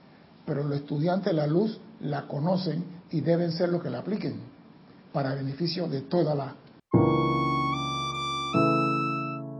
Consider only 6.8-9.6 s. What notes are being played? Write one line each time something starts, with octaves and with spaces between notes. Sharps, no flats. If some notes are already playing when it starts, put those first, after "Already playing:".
C#2 C#3 E3 A#3 D4 C#6
D6
D6
C#3 E3 A3 E6